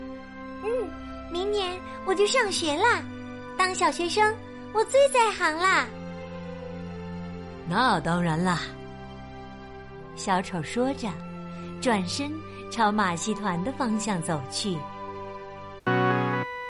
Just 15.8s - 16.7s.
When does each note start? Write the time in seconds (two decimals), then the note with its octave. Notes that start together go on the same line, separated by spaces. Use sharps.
15.87 B2 F#3 C#4 F#4
16.10 G#4
16.33 B4